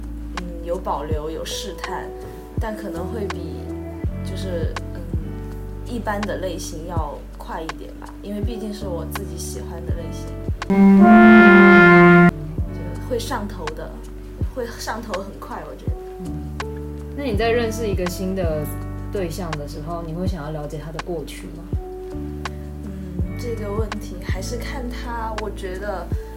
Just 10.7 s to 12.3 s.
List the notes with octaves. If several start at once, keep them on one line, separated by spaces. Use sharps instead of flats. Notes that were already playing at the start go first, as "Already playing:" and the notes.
Already playing: G3
A3 F4
G3
F3